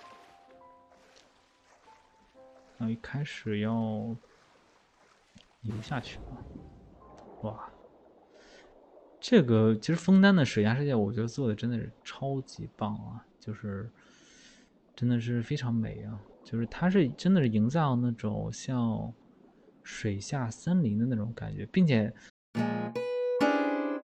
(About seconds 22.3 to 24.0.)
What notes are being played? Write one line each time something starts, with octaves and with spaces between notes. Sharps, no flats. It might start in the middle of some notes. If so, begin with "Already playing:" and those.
A#2 F3 G#3
B4
C#4 D4 E4 G4 G#4 C5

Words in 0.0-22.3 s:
一开始要游下去啊，哇，这个其实枫丹的水下世界，我觉得做的真的是超级棒啊，就是。真的是非常美啊！就是它是真的是营造那种像水下森林的那种感觉，并且